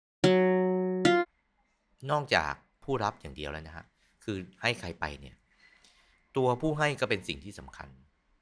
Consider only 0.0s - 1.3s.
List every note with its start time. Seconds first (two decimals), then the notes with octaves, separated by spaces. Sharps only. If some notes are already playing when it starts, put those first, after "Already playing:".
0.24 F#3
1.05 F4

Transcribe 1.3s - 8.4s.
นอกจากผู้รับอย่างเดียวแล้วนะฮะคือให้ใครไปเนี่ยตัวผู้ให้ก็เป็นสิ่งที่สำคัญ